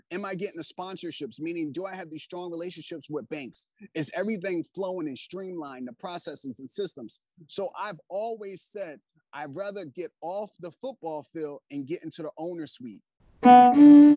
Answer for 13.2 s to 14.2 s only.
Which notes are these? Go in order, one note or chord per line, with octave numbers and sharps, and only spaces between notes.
B3
D4